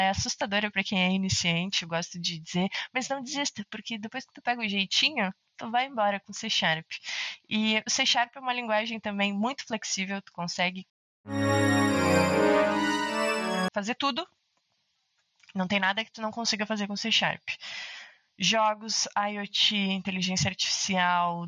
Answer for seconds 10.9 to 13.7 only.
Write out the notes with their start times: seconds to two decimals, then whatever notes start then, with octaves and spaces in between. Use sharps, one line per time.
11.25 G#2 C#4 A#6
11.86 F#2 D#3 C#4 C5 D7 D#7
12.22 G#3 D4 D#4
12.65 A#5 B5 F#6
13.02 A3 D5 E7
13.36 F#3 G#6